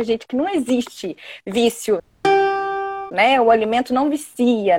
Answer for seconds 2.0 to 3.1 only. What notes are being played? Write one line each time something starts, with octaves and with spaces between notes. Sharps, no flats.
G4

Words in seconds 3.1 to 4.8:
né, o alimento não vicia,